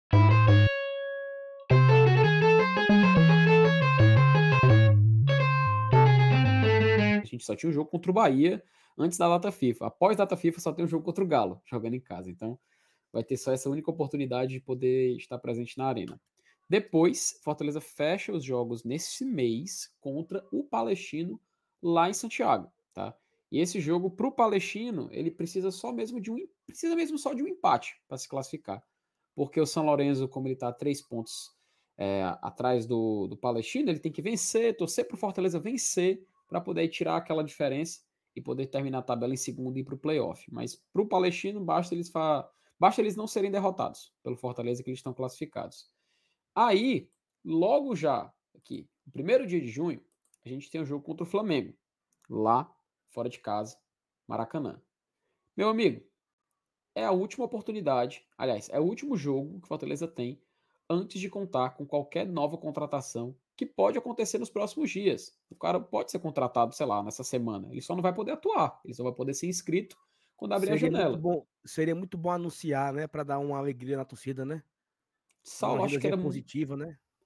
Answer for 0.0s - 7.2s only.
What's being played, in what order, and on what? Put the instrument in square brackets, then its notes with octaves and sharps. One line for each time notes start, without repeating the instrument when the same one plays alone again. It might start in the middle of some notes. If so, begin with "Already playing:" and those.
[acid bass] G#2 [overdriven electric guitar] E4
[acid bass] A2 [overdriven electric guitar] C5
[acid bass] G#2 [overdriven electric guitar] C#5
[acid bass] C3 [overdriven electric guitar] C5
[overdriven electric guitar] A4
F#4
A4
[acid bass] D#3 [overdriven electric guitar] G#4
[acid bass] E3 [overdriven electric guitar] A4
[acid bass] F#3 [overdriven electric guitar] C5
[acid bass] G#3 [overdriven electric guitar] G#4
[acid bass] G#3 [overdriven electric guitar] G#4
[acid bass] F#3 [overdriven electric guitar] C5
[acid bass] E3 [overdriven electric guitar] C#5
[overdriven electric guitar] G#4
A4
C#5
[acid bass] C#3 [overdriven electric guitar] C5
[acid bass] A2 [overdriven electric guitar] C#5
[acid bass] C#3 [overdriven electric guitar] C5
[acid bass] D#3 [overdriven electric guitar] G#4
[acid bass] C3 [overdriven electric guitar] C5
[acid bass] C3
[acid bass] A2 [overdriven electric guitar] C#5
[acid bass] G#2
A2
C#3
[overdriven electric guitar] C#5
C5
[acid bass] G#2
A2
[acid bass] C3 [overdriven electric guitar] A4
[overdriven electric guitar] G#4
G#4
C4
[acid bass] G#2 [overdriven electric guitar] C4
[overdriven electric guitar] A3
A3
[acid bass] A2 [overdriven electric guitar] G#3